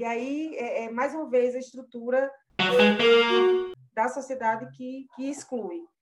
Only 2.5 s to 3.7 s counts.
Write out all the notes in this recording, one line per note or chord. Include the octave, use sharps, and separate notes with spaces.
F#3
B4
G#3
A#3 A#4
F#4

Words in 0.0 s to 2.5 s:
E aí, é, é mais uma vez, a estrutura